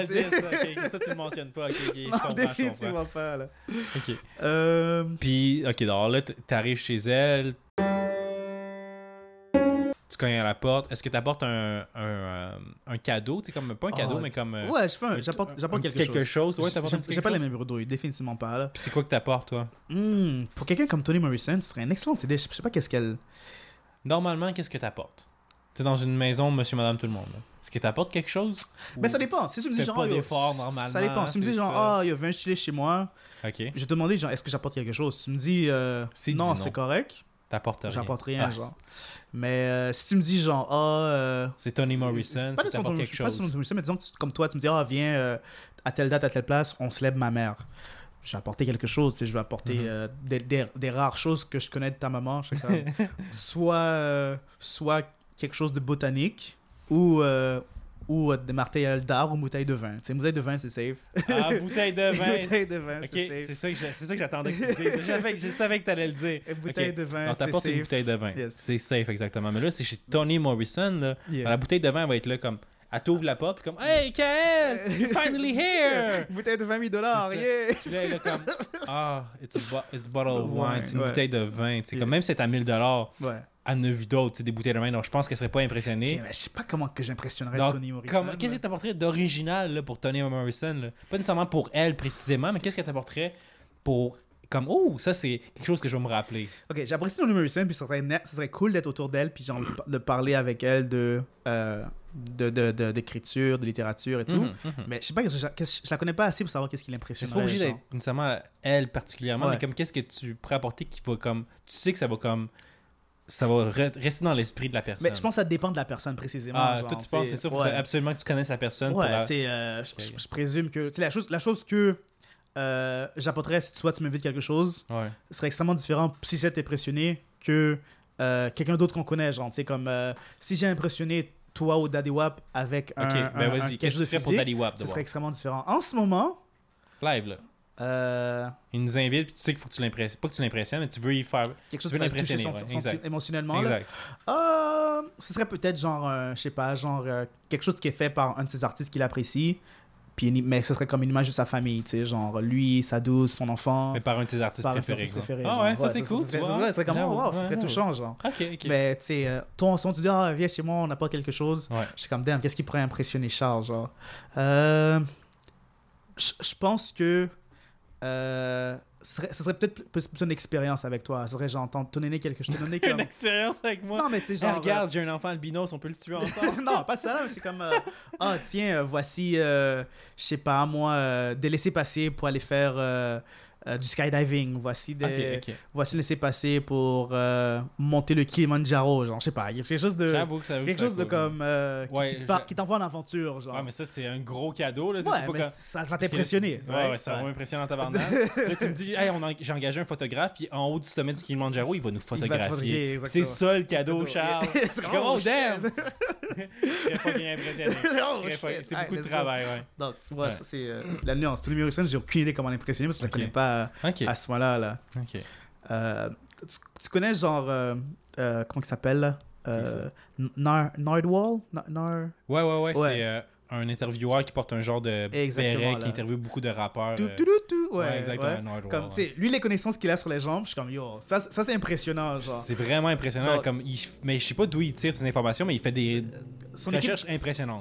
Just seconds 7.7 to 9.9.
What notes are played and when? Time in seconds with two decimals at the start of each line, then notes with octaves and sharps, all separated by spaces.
7.78 G3
9.54 C#4